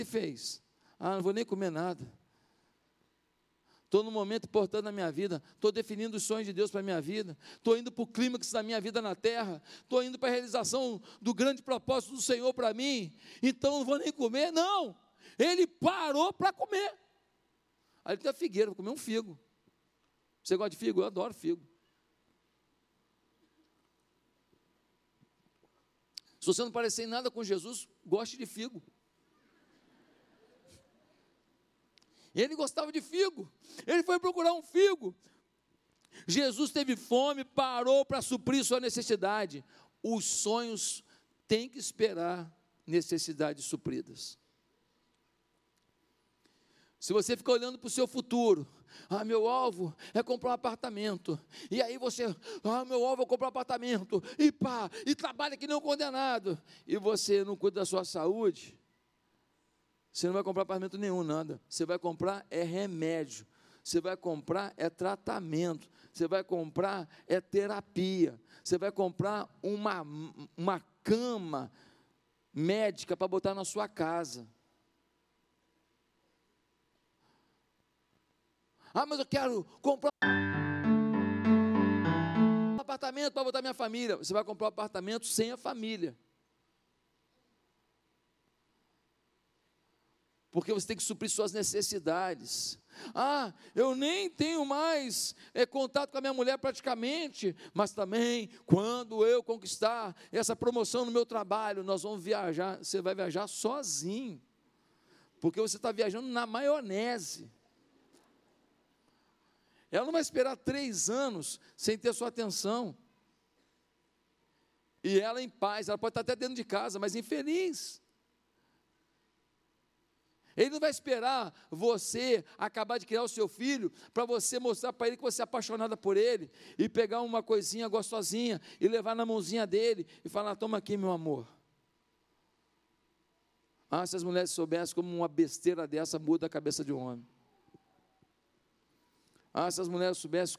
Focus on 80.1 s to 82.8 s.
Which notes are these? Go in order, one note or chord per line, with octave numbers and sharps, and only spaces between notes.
G2 G6 A6
D3
A3
G2
A3
G2
E3
A3